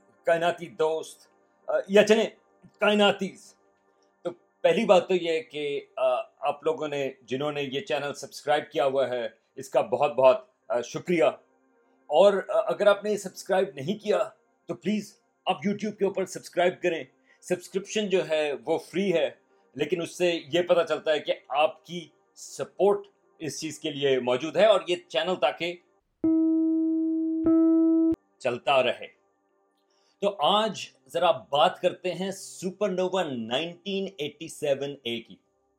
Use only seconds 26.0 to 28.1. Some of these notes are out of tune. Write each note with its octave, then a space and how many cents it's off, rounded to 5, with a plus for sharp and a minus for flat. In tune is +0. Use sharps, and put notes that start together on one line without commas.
E4 -40
E4 -20